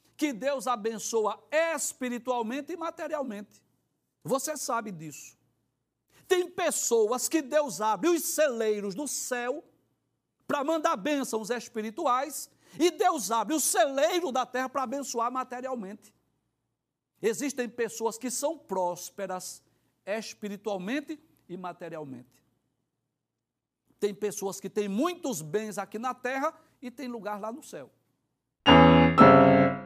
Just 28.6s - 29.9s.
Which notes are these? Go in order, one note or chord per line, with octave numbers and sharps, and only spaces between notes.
E2 E3 C#4 F7
G1 C#3 G3 C4 E6